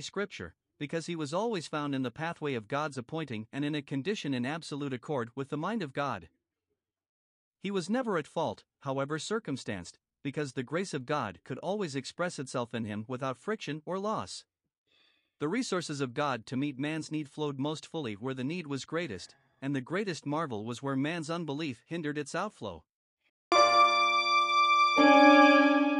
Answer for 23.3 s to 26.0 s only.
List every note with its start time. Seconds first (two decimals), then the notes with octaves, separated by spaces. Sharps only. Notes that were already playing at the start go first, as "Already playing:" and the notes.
23.52 F4 D5 D6
24.97 C#4 D4 G#5